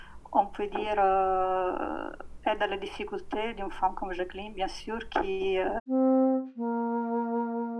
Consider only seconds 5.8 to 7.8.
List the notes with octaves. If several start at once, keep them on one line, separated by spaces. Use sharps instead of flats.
C4
A#3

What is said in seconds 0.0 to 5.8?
on peut dire, euh, et dans les difficultés d'une femme comme Jacqueline, bien sûr, qui